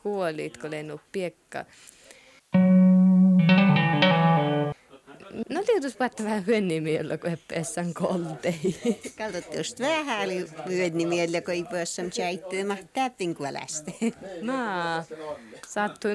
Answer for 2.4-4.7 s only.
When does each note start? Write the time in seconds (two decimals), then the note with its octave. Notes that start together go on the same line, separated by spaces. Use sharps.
2.54 F#3
3.39 E3
3.49 F#3
3.58 G3
3.69 D3
3.76 E3
3.93 D3
4.02 F#3
4.11 E3
4.37 D3